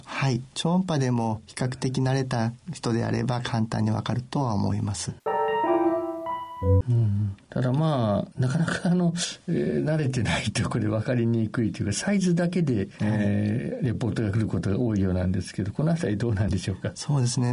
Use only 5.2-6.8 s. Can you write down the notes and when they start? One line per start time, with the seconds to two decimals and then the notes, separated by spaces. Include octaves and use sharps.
5.26 A4 D5 G5 A#5
5.48 A#5
5.64 E4 F4 G5 D6
5.87 E5
6.26 B5
6.62 F#2 B4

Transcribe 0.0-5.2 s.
はい。超音波でも比較的慣れた人であれば簡単にわかるとは思います。